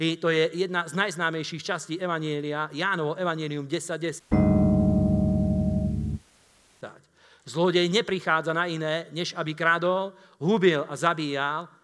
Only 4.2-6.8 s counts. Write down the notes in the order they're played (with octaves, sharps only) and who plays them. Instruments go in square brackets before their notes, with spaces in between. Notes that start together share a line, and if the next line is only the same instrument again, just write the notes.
[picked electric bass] F#1 D2 G#2 [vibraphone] F#3 G3 D#5